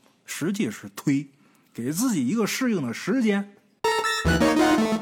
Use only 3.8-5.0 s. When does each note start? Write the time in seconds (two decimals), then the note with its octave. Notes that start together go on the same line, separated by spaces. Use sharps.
3.84 A4 A#5
4.04 E6 A6 A#6
4.25 D#2 E3 F#6
4.41 A#3 D#4 C#5
4.57 D#4 F4 F#5
4.78 A3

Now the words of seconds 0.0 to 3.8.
实际是推，给自己一个适应的时间。